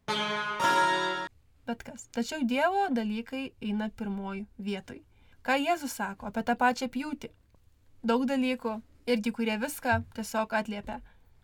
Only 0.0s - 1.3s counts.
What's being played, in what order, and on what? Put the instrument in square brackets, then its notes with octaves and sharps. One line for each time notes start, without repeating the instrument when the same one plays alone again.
[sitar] G#3
[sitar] F#3 E4 [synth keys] A#5 F6 G#6